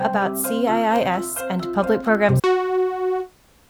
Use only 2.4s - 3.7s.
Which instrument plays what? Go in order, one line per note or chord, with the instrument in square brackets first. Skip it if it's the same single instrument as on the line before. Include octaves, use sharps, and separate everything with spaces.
[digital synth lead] F#4